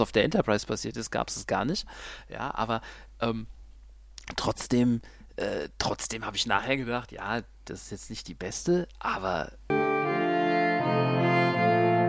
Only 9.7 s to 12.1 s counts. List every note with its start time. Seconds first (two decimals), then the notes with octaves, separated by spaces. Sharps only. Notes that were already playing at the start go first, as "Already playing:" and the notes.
Already playing: D3 A3 G4
10.07 D3 F3 A3 F4
10.82 C3 F3 A3 D#4
11.19 F4
11.56 A#2 F3 A3 F4